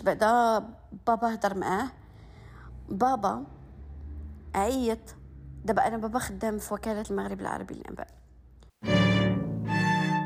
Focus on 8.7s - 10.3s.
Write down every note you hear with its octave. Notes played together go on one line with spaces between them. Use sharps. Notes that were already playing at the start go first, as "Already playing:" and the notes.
A1 D2 C#3 F#3 D5
A1
D#3 F#3 A5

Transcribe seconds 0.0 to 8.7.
بعدا بابا هضر معاه. بابا عيط. دابا أنا بابا خدام في وكالة المغرب العربي للانباء